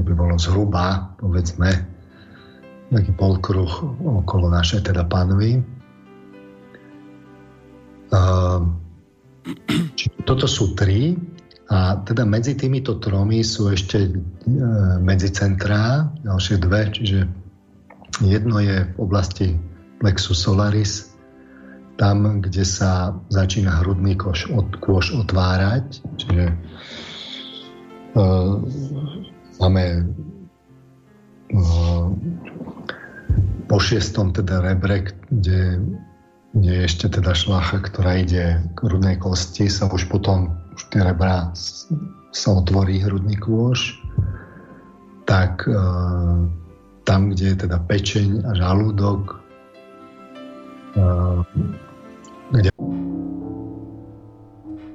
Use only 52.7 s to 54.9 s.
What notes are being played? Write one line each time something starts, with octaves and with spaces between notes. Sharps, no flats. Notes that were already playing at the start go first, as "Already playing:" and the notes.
C#2 G2 C#3 F3
G#2
A2
G#2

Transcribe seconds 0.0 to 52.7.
by bolo zhruba, povedzme, taký polkruh okolo našej teda panvy. Čiže toto sú tri a teda medzi týmito tromi sú ešte e, medzicentrá, ďalšie dve, čiže jedno je v oblasti plexus solaris, tam, kde sa začína hrudný koš, od, kôš otvárať. Čiže uh, máme uh, po šiestom teda rebrek, kde, kde je ešte teda šlacha, ktorá ide k hrudnej kosti, sa už potom už tie rebra sa otvorí hrudný kôš, tak uh, tam, kde je teda pečeň a žalúdok, kde